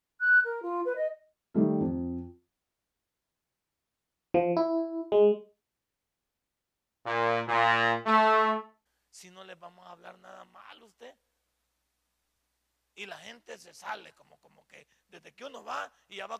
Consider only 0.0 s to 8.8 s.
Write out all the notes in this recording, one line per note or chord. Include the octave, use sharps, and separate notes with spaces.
F#6
A#4
F4
B4
D#5
D#3 G3 A3
F2
F3
E4
G#3
A#2
A#2
A3